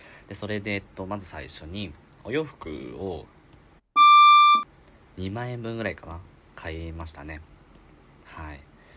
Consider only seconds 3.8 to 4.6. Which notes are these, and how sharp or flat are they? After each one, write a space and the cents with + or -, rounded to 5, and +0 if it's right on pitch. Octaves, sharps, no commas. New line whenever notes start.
D6 +10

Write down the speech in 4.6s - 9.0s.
2万円分ぐらいかな、買いましたね。はい。